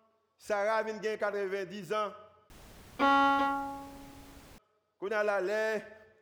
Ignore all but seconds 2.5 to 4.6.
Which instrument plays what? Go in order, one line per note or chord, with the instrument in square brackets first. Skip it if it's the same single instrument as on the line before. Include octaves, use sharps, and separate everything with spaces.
[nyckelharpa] C#4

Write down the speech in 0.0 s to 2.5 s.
Sarah vient gagner 90 ans.